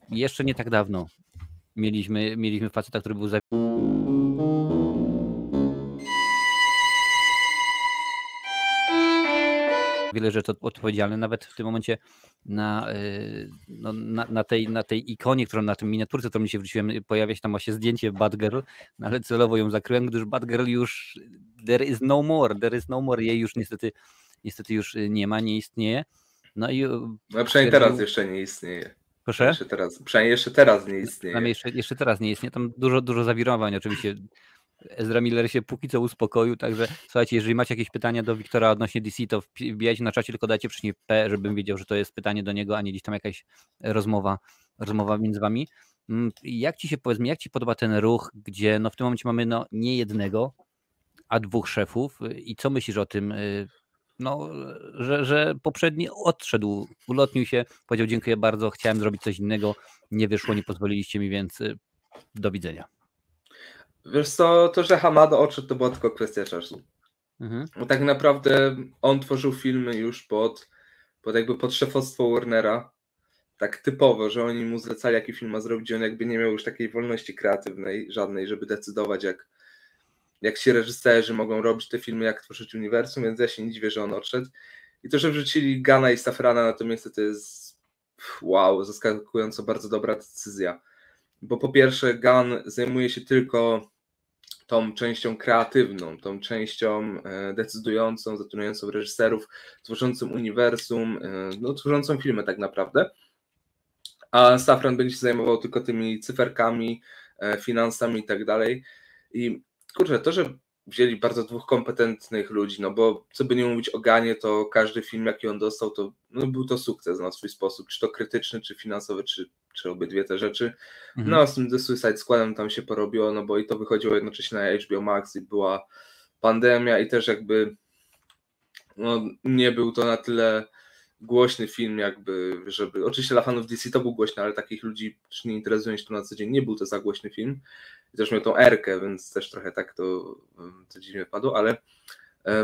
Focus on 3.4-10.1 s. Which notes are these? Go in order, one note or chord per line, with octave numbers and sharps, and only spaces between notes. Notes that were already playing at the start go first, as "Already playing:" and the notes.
A#2
G#1
C#3
D#3
E2
A#1
C#2
B5 C7
G5
E4
D4
B4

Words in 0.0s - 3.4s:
jeszcze nie tak dawno mieliśmy, mieliśmy faceta, który był za